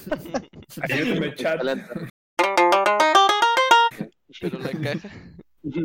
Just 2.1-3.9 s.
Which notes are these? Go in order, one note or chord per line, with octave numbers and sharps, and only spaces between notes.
F3
G3
F3
G3
G#3
D#4
G4
G#4
A#4
C5
A#4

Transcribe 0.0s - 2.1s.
Ayúdame, chat.